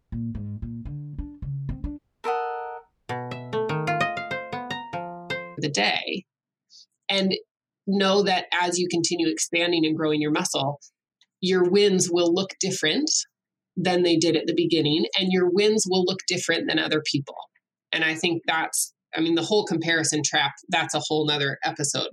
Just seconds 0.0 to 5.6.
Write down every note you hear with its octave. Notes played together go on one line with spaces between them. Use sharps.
A#2
G#2
A#2
D3
D4
C#3
C4
D4
A4 A#4 D#5 F#5
B2
E5
A3
D#3
F4
D#5
F5
C5
B3
A#5
F3
C5